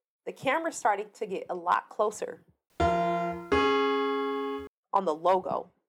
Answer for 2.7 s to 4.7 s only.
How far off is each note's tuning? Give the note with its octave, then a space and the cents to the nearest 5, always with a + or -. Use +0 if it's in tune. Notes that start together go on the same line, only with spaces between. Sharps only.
F3 +0 F4 -35 A#4 +0
C#4 -25 G#4 +0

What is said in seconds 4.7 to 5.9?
on the logo